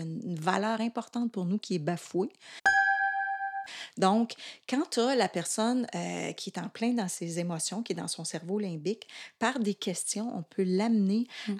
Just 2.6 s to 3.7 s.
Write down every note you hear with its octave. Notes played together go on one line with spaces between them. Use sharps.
G5 G6 G#6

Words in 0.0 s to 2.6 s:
une valeur importante pour nous qui est bafouée.